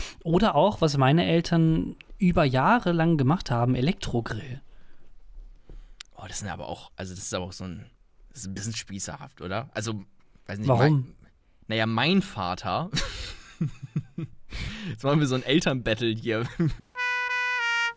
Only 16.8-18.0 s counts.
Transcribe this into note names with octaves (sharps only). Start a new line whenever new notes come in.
B4
B4
A#4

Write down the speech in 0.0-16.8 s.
oder auch, was meine Eltern über Jahre lang gemacht haben, Elektrogrill. Oh, das sind aber auch, also das ist aber auch so ein, das ist ein bisschen spießerhaft, oder? Also, weiß nicht. Warum? Mein, naja, mein Vater. Jetzt machen wir so ein Elternbattle hier.